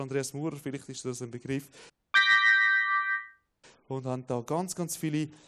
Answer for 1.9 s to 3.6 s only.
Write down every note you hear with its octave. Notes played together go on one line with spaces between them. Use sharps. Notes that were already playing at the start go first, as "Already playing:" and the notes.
D6 G6 A#6 B6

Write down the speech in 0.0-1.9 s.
Andreas Maurer, vielleicht ist das ein Begriff,